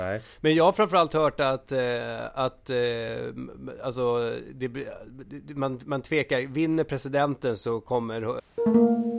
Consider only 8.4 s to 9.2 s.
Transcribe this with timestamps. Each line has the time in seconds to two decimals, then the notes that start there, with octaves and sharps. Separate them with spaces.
8.58 A#4
8.66 A3
8.74 A#3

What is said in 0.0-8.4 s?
nej, Men jag har framförallt hört att, eh, att eh, alltså, det- man, man tvekar. Vinner presidenten så kommer